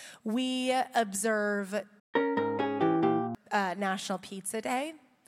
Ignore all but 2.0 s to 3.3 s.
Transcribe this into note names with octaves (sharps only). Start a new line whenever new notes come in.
C#4 A#4
G#2 A#4
C#4 G#4
E3 G4
A#2 G4